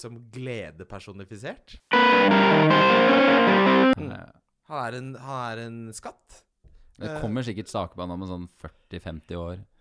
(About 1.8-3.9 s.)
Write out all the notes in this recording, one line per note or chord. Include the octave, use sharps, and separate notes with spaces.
A#3 B4
G2
G3 A#4
D#3
G3 C5
A#3
C#4
A#3
G3
C4